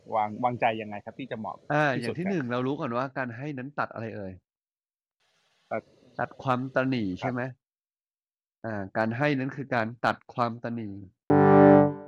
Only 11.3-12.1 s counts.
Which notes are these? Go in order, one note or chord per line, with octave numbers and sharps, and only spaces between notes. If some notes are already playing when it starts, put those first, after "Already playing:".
Already playing: G2 D3 G3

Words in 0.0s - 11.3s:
วางวางใจยังไงครับ ที่จะเหมาะอ่าที่อย่าสุดงที่คหรับนึ่งเรารู้ก่อนว่าการให้นั้นตัดอะไรเอ่ยตัดตัดความตนีใช่ไหมอ่า การให้นั้นคือการตัดความตนี